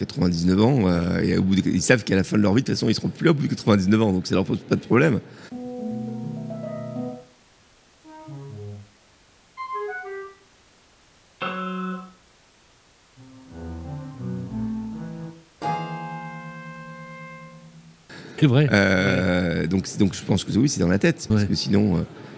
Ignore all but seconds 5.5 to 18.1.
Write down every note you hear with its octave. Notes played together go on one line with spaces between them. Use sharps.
B3
C3
A3
B2
A#4
D#3
E5
E5
D#5
B2
B3
D#4
C#3
G#2
C6
G#4
F#5
G4
F#3 C5 C#5 E6
C3
E2 F3
D3 C4
F#2 B2
A#1 C3 A3
D#3 E3
D#3 E3 A#3 G#4 C5 F5 G#5 A#5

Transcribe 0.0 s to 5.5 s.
99 ans, euh, et au bout de- ils savent qu'à la fin de leur vie, de toute façon, ils seront plus là au bout de 99 ans, donc ça leur pose pas de problème.